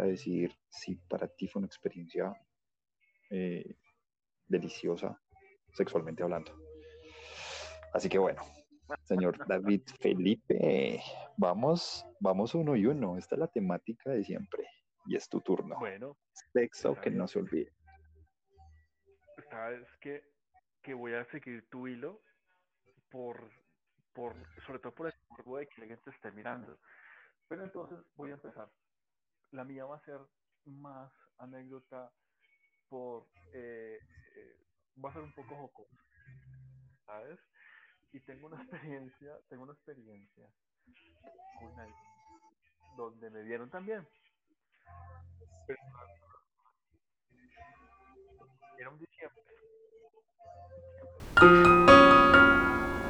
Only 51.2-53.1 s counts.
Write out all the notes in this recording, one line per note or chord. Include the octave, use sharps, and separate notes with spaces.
F6
F3 D#6
D#6
C#4 D#6
D#6
C#4 F6